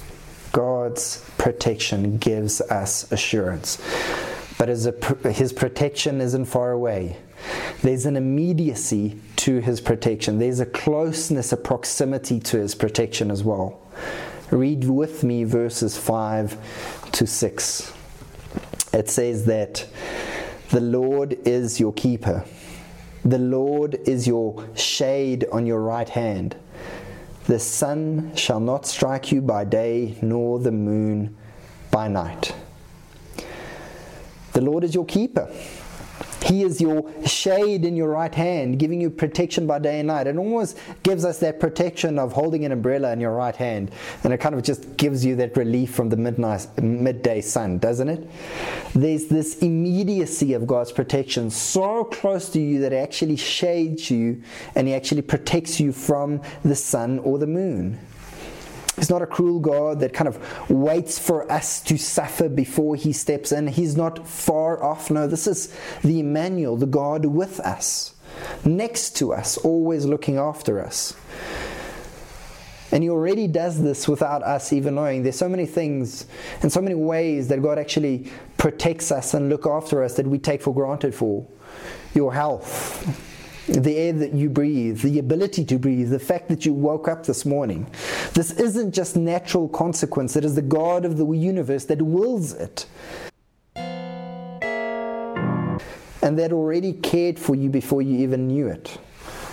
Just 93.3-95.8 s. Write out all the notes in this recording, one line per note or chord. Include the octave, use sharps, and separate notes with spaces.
F3 B3 F5
A#3 G#4 C#5 E5
G2 B2 E3 F4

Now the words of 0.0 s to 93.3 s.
God's protection gives us assurance. But a, his protection isn't far away. There's an immediacy to his protection, there's a closeness, a proximity to his protection as well. Read with me verses 5 to 6. It says that the Lord is your keeper, the Lord is your shade on your right hand. The sun shall not strike you by day, nor the moon by night. The Lord is your keeper. He is your shade in your right hand, giving you protection by day and night. It almost gives us that protection of holding an umbrella in your right hand, and it kind of just gives you that relief from the midnight, midday sun, doesn't it? There's this immediacy of God's protection so close to you that it actually shades you and He actually protects you from the sun or the moon. He's not a cruel God that kind of waits for us to suffer before he steps in. He's not far off. No, this is the Emmanuel, the God with us, next to us, always looking after us. And he already does this without us even knowing. There's so many things and so many ways that God actually protects us and look after us that we take for granted for. Your health, the air that you breathe, the ability to breathe, the fact that you woke up this morning. This isn't just natural consequence, it is the God of the universe that wills it